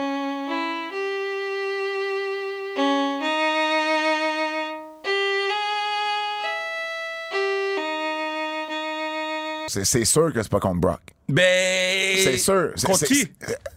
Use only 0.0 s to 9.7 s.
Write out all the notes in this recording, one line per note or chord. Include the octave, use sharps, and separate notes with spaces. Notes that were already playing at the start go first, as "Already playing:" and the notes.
Already playing: C#4
E4
G4
C#4
D#4
G4
G#4
E5
G4
D#4
D#4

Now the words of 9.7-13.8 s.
C'est, c'est sûr que c'est pas contre Brock. Ben. C'est sûr. C'est- Contre c'est- qui? c'est-